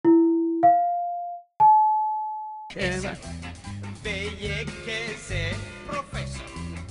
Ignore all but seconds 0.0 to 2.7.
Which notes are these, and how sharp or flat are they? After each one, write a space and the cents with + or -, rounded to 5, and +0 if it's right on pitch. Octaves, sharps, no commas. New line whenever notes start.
E4 +10
F5 +0
A5 -40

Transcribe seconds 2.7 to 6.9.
עשר ויקה זה פרופסור.